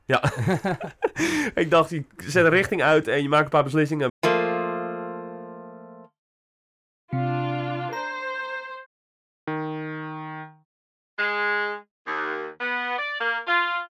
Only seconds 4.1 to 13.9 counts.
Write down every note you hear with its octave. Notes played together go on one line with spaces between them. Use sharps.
F3 A3 A#3
C3 D4 F4
C5 A#5
D#3
G#3
D#2
B3
D5
A#3
F4